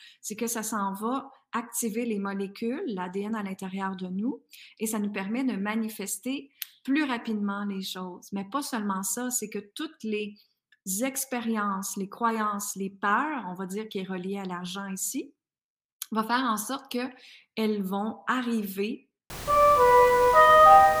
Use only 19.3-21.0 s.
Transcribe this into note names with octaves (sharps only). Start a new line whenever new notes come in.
D5
B4
D#5
G5